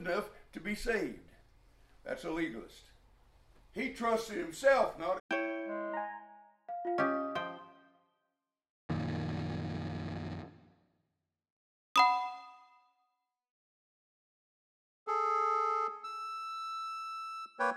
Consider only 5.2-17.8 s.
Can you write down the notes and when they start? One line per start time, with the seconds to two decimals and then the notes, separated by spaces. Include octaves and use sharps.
5.31 E4 C#5 G5
5.67 G#3
5.93 G#5 A#5
6.69 F5
6.85 F4 F5
6.98 C#4 G4 D#5 D#6
7.35 F3 G5
8.90 A#1 F#2 A#2 D#3
11.96 F#5 B5 D#6
15.07 G#4 A4
16.04 E6
17.59 A#3 B4 C#5 G5